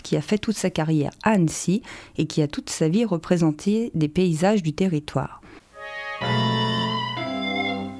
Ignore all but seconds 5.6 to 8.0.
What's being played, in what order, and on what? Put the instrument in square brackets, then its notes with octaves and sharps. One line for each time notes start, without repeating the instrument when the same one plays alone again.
[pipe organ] G#4 C#5 D#5
[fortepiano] B1 G#3 F5 [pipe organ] F2 A#5 A6 [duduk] A3 [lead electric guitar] B5
[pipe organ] G2 [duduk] C4 [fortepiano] E4 [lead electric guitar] F5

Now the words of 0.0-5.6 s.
qui a fait toute sa carrière à Annecy et qui a toute sa vie représenté des paysages du territoire.